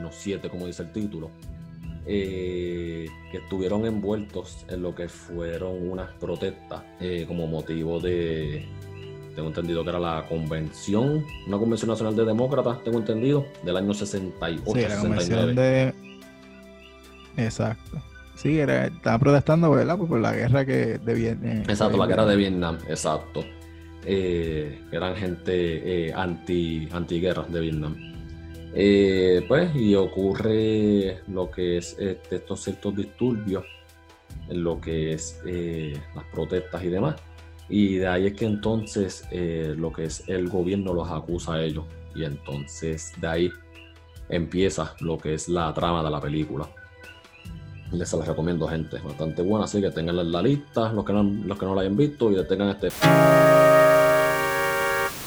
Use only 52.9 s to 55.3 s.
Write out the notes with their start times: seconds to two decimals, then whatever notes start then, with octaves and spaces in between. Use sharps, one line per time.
53.02 C#3 E3 G4 G#4 A#4 C#5 D#5